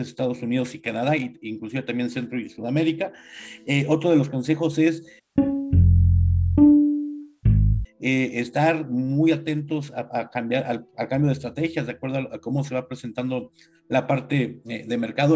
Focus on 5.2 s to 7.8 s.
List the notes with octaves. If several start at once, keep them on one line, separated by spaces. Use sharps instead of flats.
C#4
F1
D4
G#1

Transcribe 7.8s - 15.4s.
eh, estar muy atentos a, cambiar, al, cambio de estrategias, de acuerdo a, cómo se va presentando la parte eh, de mercado.